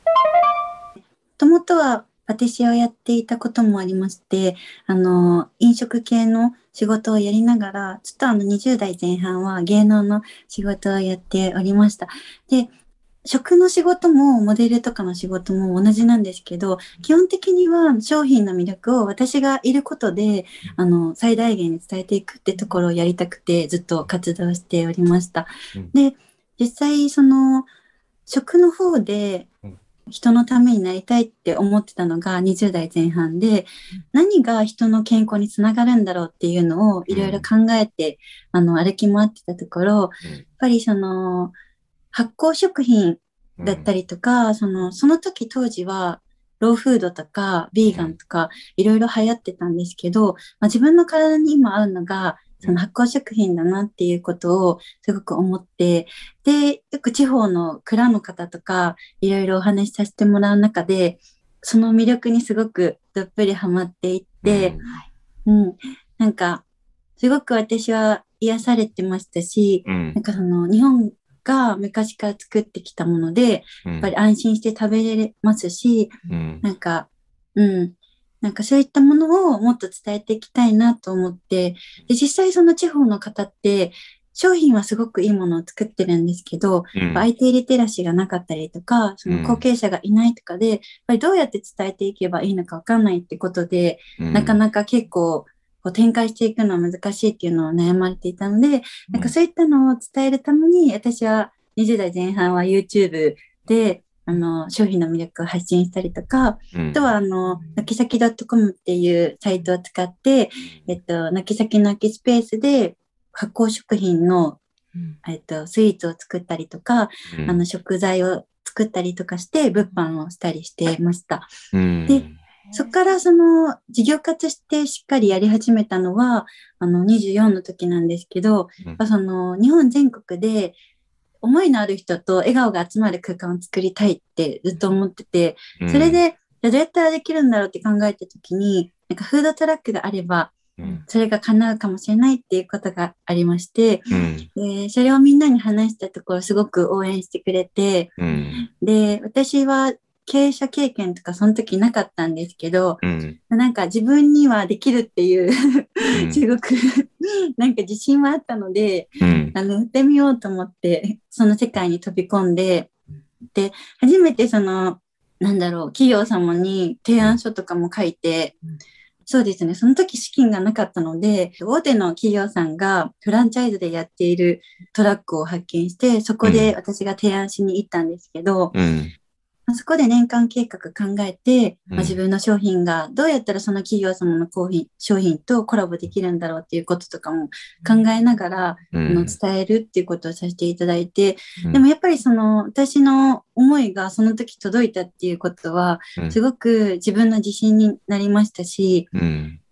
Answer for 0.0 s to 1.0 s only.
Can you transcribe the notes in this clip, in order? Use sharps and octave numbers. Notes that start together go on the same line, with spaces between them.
E5
C6
D#5
F5
D6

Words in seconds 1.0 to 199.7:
もともとはパティシエをやっていたこともありまして、あの、飲食系の仕事をやりながら、ちょっとあの20代前半は芸能の仕事をやっておりました。で、食の仕事もモデルとかの仕事も同じなんですけど、基本的には商品の魅力を私がいることで、あの、最大限に伝えていくってところをやりたくてずっと活動しておりました。うんで、実際その、食の方でうん 人のためになりたいって思ってたのが20代前半で、何が人の健康につながるんだろうっていうのをいろいろ考えて、あの、歩き回ってたところ、やっぱりその、発酵食品だったり。りとか、その、その時当時は、ローフードとか、ビーガンとか、いろいろ流行ってたんですけど、まあ、自分の体に今合うのが、その発酵食品だなっていうことをすごく思って、で、よく地方の蔵の方とか、いろいろお話しさせてもらう中で、その魅力にすごくどっぷりハマっていって、うん、なんか、すごく私は癒されてましたし、うん、なんかその日本が昔から作ってきたもので、ややっぱり安心して食べれますし、うん、なんか、うん。なんかそういったものをもっと伝えていきたいなと思って、で実際その地方の方って、商品はすごくいいものを作ってるんですけど、うん、IT リテラシーがなかったりとか、その後継者がいないとかで、やっぱりどうやって伝えていけばいいのかわかんないってことで、なかなか結構、こう展開していくのは難しいっていうのを悩まれていたので、なんかそういったのを伝えるために、私は20代前半は YouTube で、あの、商品の魅力を発信したりとか、うん、あとは、あの、なきさき .com っていうサイトを使って、えっと、なきさきの空きスペースで発酵食品の、うん。えっと、スイーツを作ったりとか、うん。あの、食材を作ったりとかして、物販をしたりしてました。うん、でそっからその事業化としてしっかりやり始めたのは、あの24の時なんですけど、うん。その日本全国で思いのある人と笑顔が集まる空間を作りたいってずっと思ってて、それ、で、じゃあどうやったらできるんだろうって考えた時に、なんかフードトラックがあれば、うん、それが叶うかもしれないっていうことがありまして、うん、で、それをみんなに話したところすごく応援してくれて、うん、で、私は経営者経験とかその時なかったんですけど、うん。なんか自分にはできるっていう、うんすごくなんか自信はあったので、うん。あの、やってみようと思って、その世界に飛び込んで、で、初めてその、なんだろう、企業様に提案書とかも書いて、そうですね、その時資金がなかったので、大手の企業さんがフランチャイズでやっているトラックを発見して、そこで私が提案しに行ったんですけど、うん。そこで年間計画考えて、うんまあ、自分の商品がどうやったらその企業様の商品商品とコラボできるんだろうっていうこととかも考えながら、うあのん。伝えるっていうことをさせていただいて、うんでもやっぱりその私の思いがその時届いたっていうことは、うんすごく自分の自信になりましたし、うん。